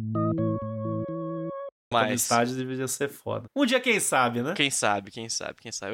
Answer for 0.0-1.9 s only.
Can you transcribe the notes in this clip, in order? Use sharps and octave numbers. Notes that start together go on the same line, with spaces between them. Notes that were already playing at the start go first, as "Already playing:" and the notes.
Already playing: A2
E3 D#5
A2 C#5
A2
E3
E3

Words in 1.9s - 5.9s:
Demais. estádio deveria ser foda. Um dia, quem sabe, né? Quem sabe, quem sabe, quem sabe.